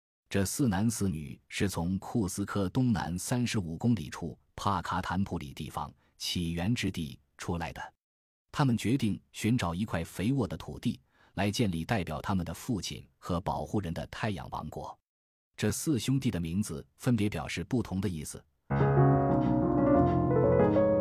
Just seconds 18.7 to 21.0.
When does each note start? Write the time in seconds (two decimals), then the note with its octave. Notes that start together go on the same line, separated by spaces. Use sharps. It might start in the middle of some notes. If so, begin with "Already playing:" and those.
Already playing: C#2
18.80 C#2 G#4
18.97 C#3 F#4
19.13 C#3
19.29 B1
19.46 B1
19.62 B1 F4
19.70 D4
19.78 B1 C#4
19.86 D4
19.94 F1 F4
20.10 F1
20.27 F1 B4
20.36 A4
20.43 F1 C#5
20.52 B4
20.59 G#2 G#4
20.76 C#5